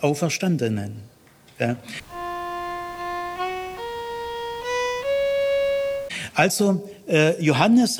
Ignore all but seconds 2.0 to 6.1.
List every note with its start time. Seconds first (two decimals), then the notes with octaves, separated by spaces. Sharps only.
2.12 F4
2.96 F4
3.38 F#4
3.79 A#4
4.63 B4
5.04 C#5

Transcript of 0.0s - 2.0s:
Auferstandenen. Ja.